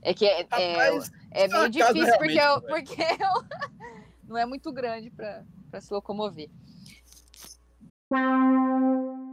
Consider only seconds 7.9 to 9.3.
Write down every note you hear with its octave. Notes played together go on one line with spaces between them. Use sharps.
C4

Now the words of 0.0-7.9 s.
É que é, é, é meio difícil porque, eu, porque eu, não é muito grande para se locomover.